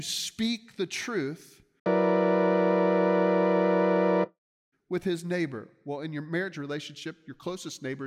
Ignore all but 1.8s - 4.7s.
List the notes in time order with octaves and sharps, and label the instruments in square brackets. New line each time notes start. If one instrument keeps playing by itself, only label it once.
[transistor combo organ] F#3 E4 A#4 B4 D5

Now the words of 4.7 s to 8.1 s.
with his neighbor. Well, in your marriage relationship, your closest neighbor